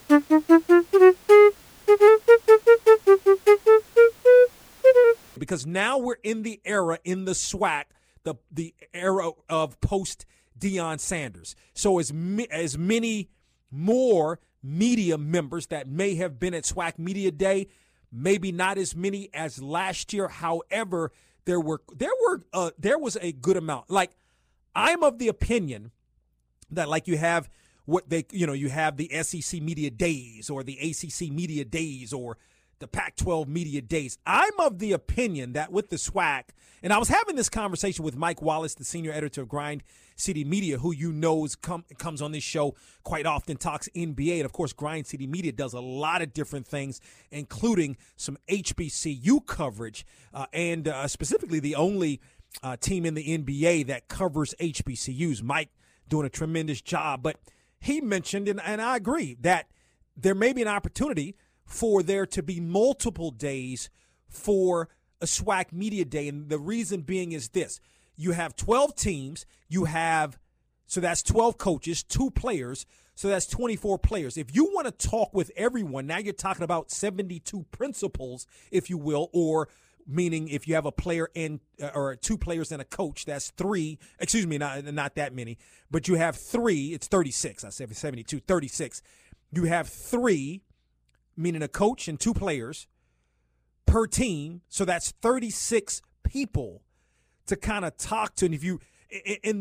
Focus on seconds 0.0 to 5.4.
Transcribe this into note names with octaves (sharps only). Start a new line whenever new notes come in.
D4
D#4
E4
F4
G4
F#4
G#4
G#4
G#4
A4
A#4
A4
A#4
A4
G4
G4
G#4
A4
A#4
B4
C5
B4
A#4